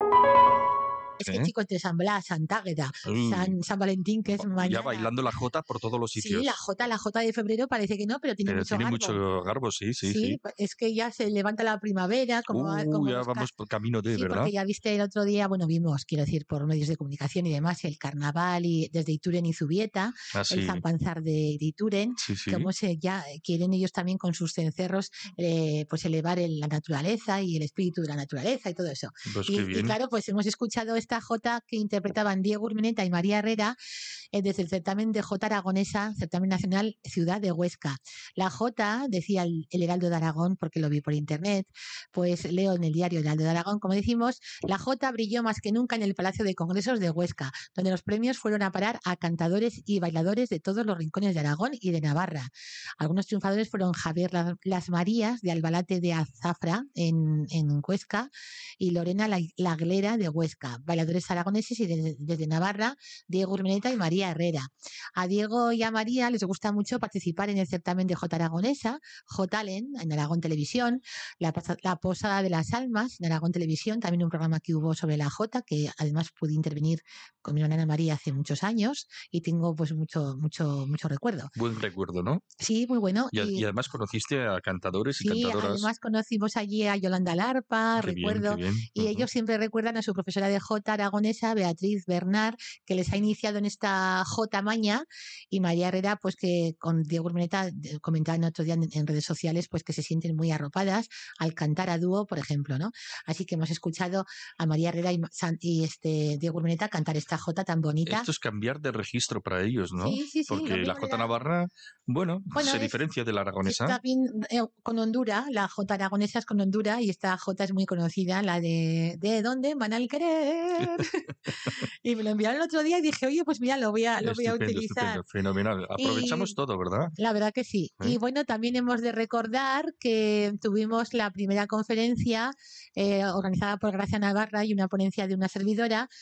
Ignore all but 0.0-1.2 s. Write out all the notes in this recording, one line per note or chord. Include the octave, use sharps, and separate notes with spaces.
G#4
B5
C#5
B5
C#6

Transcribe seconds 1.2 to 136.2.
Es ¿eh? que chicos de San Blas, Santágueda, Mm. San, San Valentín, que es mañana. Ya bailando la Jota por todos los sitios. Sí, la J, la J de febrero parece que no, pero tiene Pero mucho tiene garbo. mucho garbo, sí, sí, sí. Sí, es que ya se levanta la primavera, como, Uh, como ya vamos por camino de, Sí, ¿verdad? porque ya viste el otro día, bueno, vimos, quiero decir, por medios de comunicación y demás, el carnaval y desde Ituren y Zubieta, Ah, sí. el Zampanzar de, de Ituren, Sí, sí. cómo se ya quieren ellos también con sus cencerros, eh, pues elevar el- la naturaleza y el espíritu de la naturaleza y todo eso. Pues y, claro, pues hemos escuchado esta Jota que interpretaban Diego Urmeneta y María Herrera eh, desde el certamen de Jota Aragonesa, certamen nacional Ciudad de Huesca. La Jota, decía el, el Heraldo de Aragón, porque lo vi por internet, pues leo en el diario Heraldo de Aragón, como decimos, la Jota brilló más que nunca en el Palacio de Congresos de Huesca, donde los premios fueron a parar a cantadores y bailadores de todos los rincones de Aragón y de Navarra. Algunos triunfadores fueron Javier La- Las Marías de Albalate de Azafra en, en Huesca y Lorena La- Laglera de Huesca, bailadores aragoneses y desde, desde Navarra, Diego Urmeneta y María Herrera. A Diego y a María les gusta mucho participar en el certamen de J Aragonesa, J-Talent en Aragón Televisión, la, la Posada de las Almas en Aragón Televisión, también un programa que hubo sobre la J, que además pude intervenir con mi hermana María hace muchos años y tengo pues mucho, mucho, mucho recuerdo. Buen recuerdo, ¿no? Sí, muy bueno. Y, a- y- y además conociste a cantadores y Sí, cantadoras. además conocimos allí a Yolanda Larpa, Qué recuerdo, bien. y ellos siempre recuerdan a su profesora de J aragonesa, Beatriz Bernard, que les ha iniciado en esta J maña, y María Herrera, pues que con Diego Urmeneta eh, comentaban otro día en, en redes sociales, pues que se sienten muy arropadas al cantar a dúo, por ejemplo, ¿no? Así que hemos escuchado a María Herrera y, y este Diego Urmeneta cantar esta J Jota tan bonita. Esto es cambiar de registro para ellos, ¿no? Sí, sí, sí, Porque la Jota Navarra, bueno, Bueno, se es- diferencia de la aragonesa. Está bien eh, con Honduras, la J aragonesa es con Honduras y esta J es muy conocida, la de ¿De dónde van al querer? y me lo enviaron el otro día y dije, oye, pues mira, lo voy a, lo voy a utilizar. estupendo, fenomenal. Aprovechamos Y- todo, ¿verdad? La verdad que sí. ¿Eh? Y bueno, también hemos de recordar que tuvimos la primera conferencia eh, organizada por Gracia Navarra y una ponencia de una servidora.